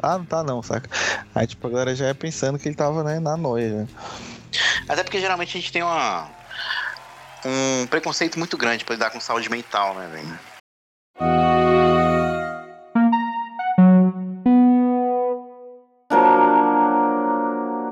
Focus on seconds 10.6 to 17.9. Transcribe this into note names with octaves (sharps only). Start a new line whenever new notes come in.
E2 F#4 D#5 F5
A#3
A#5
F#5
F#3
B3
F3 F#3 A#3 D4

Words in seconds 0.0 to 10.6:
Ah, não tá não, saca? Aí, tipo, a galera já ia pensando que ele tava, né, na noia, né? Até porque geralmente a gente tem uma. Um preconceito muito grande pra lidar com saúde mental, né, velho?